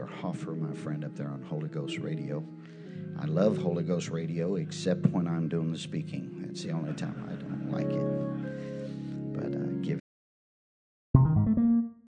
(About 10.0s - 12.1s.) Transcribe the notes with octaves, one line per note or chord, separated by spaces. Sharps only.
C3
D#3
G#2
A3
A#3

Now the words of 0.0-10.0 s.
Hoffer, my friend up there on Holy Ghost Radio. I love Holy Ghost Radio except when I'm doing the speaking. It's the only time I don't like it. But uh, give